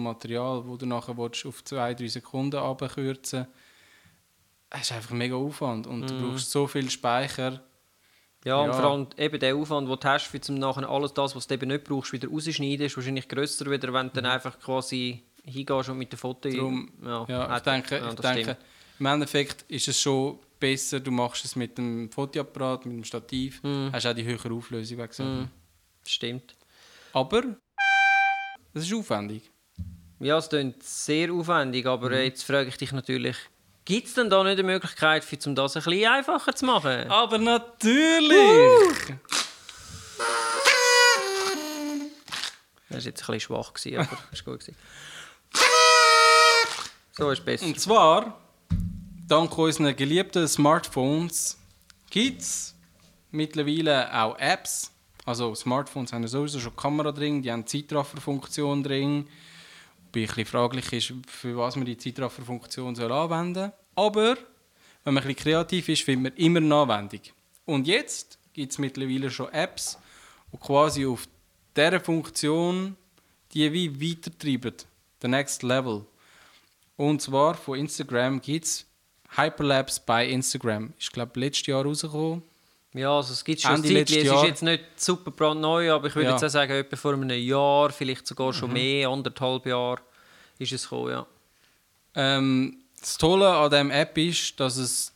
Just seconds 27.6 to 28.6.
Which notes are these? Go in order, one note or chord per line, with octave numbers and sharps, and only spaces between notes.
G5